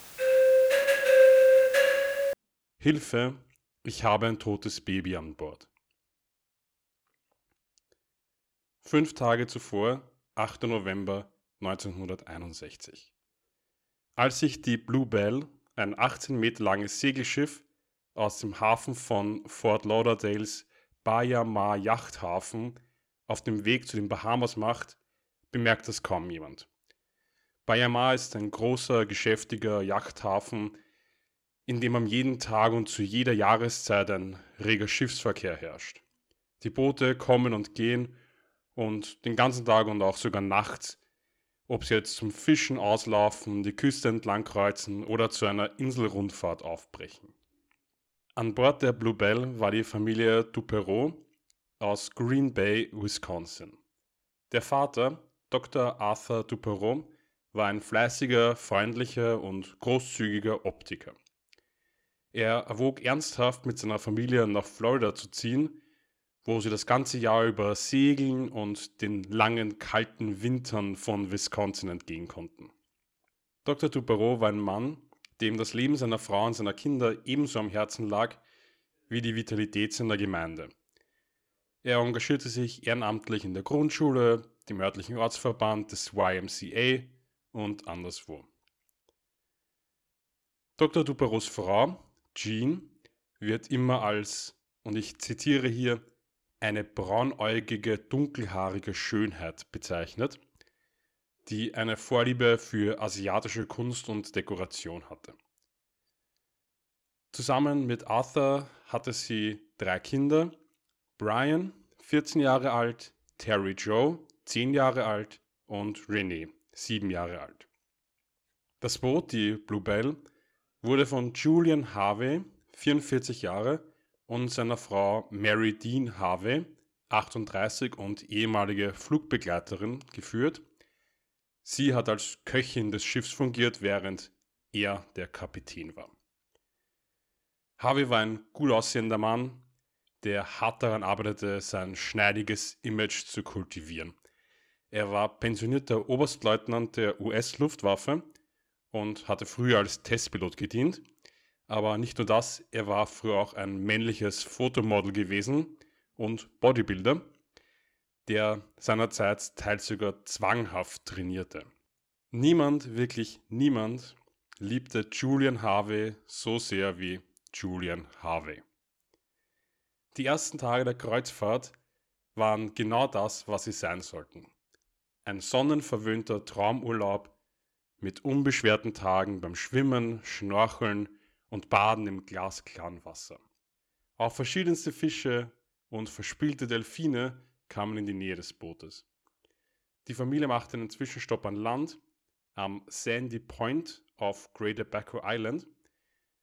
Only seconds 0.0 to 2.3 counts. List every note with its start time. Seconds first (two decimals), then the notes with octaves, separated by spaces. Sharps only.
0.19 C5
0.70 C#5
0.88 C#5
1.04 C5
1.74 C#5